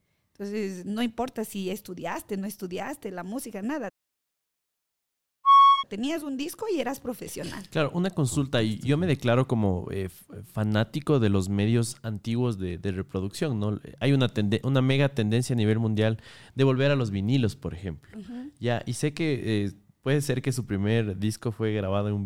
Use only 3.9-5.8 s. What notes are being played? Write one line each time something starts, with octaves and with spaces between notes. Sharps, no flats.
C#6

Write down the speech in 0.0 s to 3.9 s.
Entonces, no importa si estudiaste, no estudiaste, la música, nada.